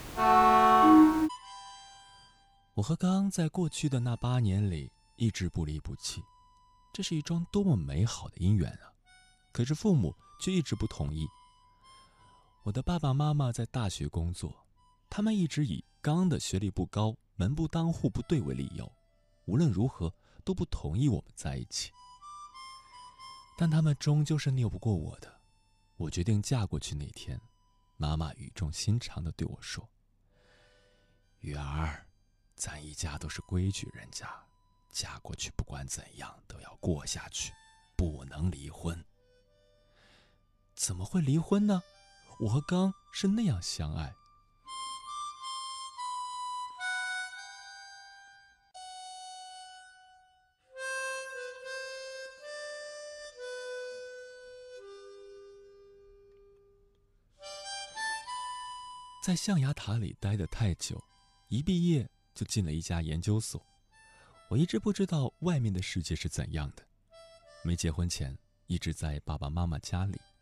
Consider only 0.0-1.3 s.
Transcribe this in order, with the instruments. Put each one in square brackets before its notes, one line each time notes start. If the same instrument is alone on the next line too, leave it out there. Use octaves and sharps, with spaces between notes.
[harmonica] A3 F#4
[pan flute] D#4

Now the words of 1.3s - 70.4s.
我和刚在过去的那八年里一直不离不弃，这是一桩多么美好的姻缘啊！可是父母却一直不同意。我的爸爸妈妈在大学工作，他们一直以刚的学历不高、门不当户不对为理由，无论如何。都不同意我们在一起，但他们终究是拗不过我的。我决定嫁过去那天，妈妈语重心长地对我说：“雨儿，咱一家都是规矩人家，嫁过去不管怎样都要过下去，不能离婚。”怎么会离婚呢？我和刚是那样相爱。在象牙塔里待得太久，一毕业就进了一家研究所。我一直不知道外面的世界是怎样的。没结婚前，一直在爸爸妈妈家里，